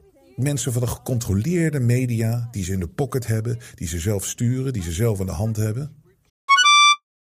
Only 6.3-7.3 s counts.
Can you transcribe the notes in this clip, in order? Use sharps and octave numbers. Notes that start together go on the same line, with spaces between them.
C#6
F#6
D6